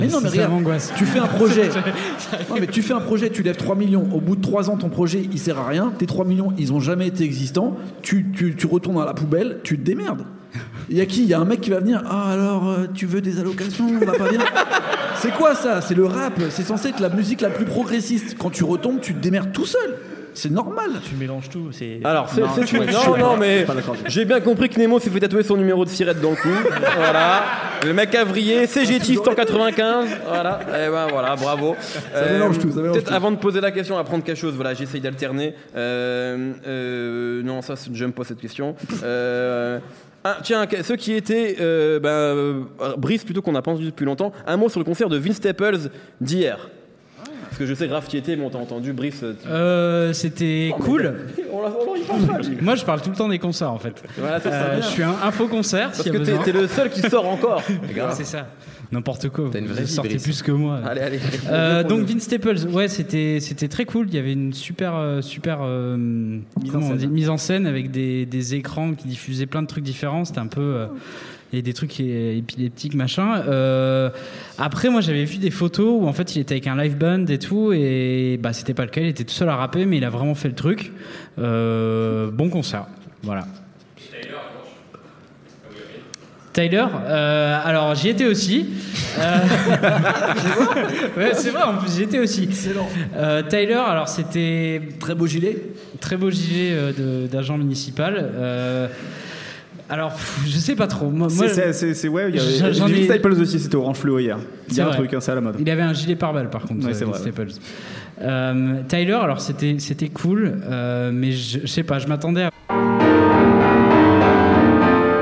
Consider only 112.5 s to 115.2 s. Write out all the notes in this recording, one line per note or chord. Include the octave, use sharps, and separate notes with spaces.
A#2 G3 A#3
G2 F3 A3 D#4 A#4
C2 A#2 G3
C2 A#2 G3
G2 D3 A3 D#4
F2 D3 G3
A#2 F3 A3 D#4
F3 C4 F4 A4 D5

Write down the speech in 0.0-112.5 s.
Mais non, mais regarde, tu fais un projet. Non, mais tu fais un projet, tu lèves 3 millions. Au bout de 3 ans, ton projet, il sert à rien. Tes 3 millions, ils ont jamais été existants. Tu, tu, tu retournes à la poubelle, tu te démerdes. Il y a qui? Il y a un mec qui va venir. Ah, alors, euh, tu veux des allocations? On va pas bien. C'est quoi ça? C'est le rap. C'est censé être la musique la plus progressiste. Quand tu retombes, tu te démerdes tout seul. C'est normal. Tu mélanges tout. C'est. Alors, c'est Non, c'est Non, mais j'ai bien compris que Nemo s'est fait tatouer son numéro de sirette dans le cou. voilà. Le mec a vrillé, CGT 195. Voilà. Et ben voilà, bravo. Ça mélange tout, ça mélange Peut-être tout. avant de poser la question, apprendre quelque chose. Voilà, j'essaye d'alterner. Euh, euh, non, ça, j'aime pas cette question. Euh, ah, tiens, ceux qui étaient, euh, ben, euh, Brice, plutôt qu'on a pas entendu depuis longtemps, un mot sur le concert de Vince Staples d'hier. Parce que je sais, grave, qui était, mais on t'a entendu, Brice. tu- Euh, C'était cool. On l'a- on l'a- il parle pas, lui. Moi, je parle tout le temps des concerts en fait. Voilà, ça, c'est Euh, je suis un info concert. Parce que t'es le seul qui sort encore. C'est ça. N'importe quoi. T'as une Vous vie, sortez Brice. plus que moi. Allez, allez. Euh, donc Vince Staples, ouais, c'était c'était très cool. Il y avait une super euh, super euh, comment on dit, mise en scène avec des, des écrans qui diffusaient plein de trucs différents. C'était un peu euh, il y a des trucs épileptiques machin. Euh, après, moi, j'avais vu des photos où en fait il était avec un live band et tout, et bah c'était pas le cas. Il était tout seul à rapper, mais il a vraiment fait le truc. Euh, bon concert, voilà. Tyler, euh, alors j'y étais aussi. Euh, ouais, c'est vrai, en plus j'y étais aussi. Excellent. Euh, Tyler, alors c'était Très beau gilet. très beau gilet d'agent municipal. Alors, je sais pas trop. Moi, C'est- ouais, il y avait j'en ai- Staples aussi, c'était orange fluo hier. Il y C'est a un vrai. truc, hein, c'est à la mode. il avait un gilet pare-balles par contre. Ouais, euh, vrai, Staples. Euh, Tyler, alors c'était c'était cool, euh, mais je, je sais pas, je m'attendais à